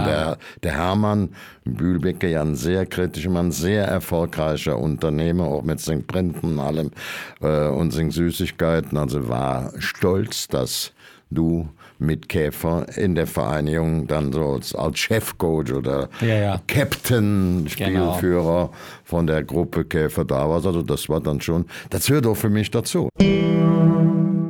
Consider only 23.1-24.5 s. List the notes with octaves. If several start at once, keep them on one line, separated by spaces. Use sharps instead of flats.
E3 G3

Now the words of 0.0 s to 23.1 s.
Und der, der Hermann Bühlbecker, ja ein sehr kritischer Mann, sehr erfolgreicher Unternehmer, auch mit seinen Printen und allem äh, und seinen Süßigkeiten. Also war stolz, dass du mit Käfer in der Vereinigung dann so als, als Chefcoach oder Ja, ja. Captain, Genau. Spielführer von der Gruppe Käfer da warst. Also das war dann schon, das gehört auch für mich dazu.